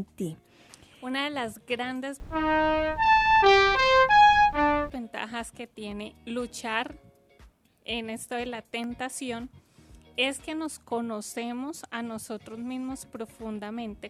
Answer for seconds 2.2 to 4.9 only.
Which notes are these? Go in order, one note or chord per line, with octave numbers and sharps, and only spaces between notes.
D#4
A5
G4
C5
G#5
D4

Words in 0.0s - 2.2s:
ti. Una de las grandes